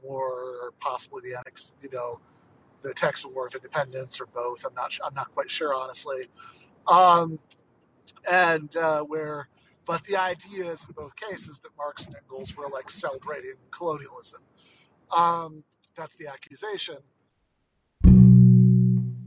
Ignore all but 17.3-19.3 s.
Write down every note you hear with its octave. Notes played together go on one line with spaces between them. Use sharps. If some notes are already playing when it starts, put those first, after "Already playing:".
B2 F#3